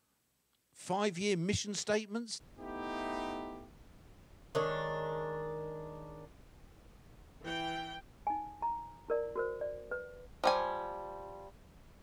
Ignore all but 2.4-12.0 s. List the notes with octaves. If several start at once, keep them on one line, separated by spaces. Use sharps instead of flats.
A3 B3 D#4 E4 G4
D#3 G#3 D4 C#5
E3 G5
D#4 G#5
A#5
E4 A#4 D5
F#4 A#4 C5
D5
B4
F3 G3 G#5